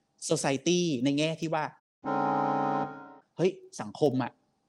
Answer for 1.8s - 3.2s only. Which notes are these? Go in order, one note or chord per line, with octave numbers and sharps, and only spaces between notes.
D3 G#3 C4 C#4 D#4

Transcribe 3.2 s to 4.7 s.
เฮ้ยสังคมอะ